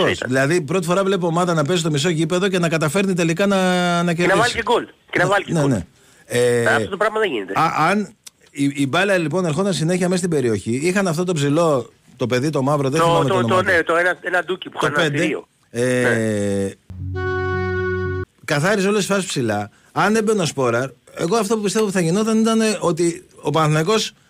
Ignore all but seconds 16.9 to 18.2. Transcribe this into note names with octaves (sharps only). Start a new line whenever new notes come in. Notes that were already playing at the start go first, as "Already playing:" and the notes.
Already playing: F#2
C#3
F#4
F#2
F#3
F#2
C#3